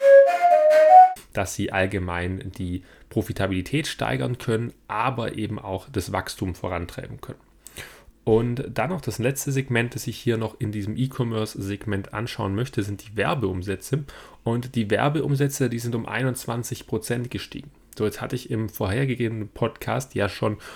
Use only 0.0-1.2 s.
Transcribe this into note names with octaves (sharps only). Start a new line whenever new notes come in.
C#5
F5
D#5
D#5
F#5